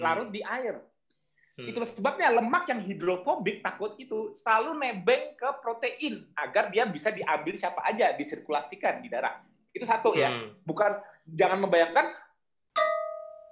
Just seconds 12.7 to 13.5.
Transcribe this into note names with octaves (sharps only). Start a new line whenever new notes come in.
D#5 E5 D6 D#6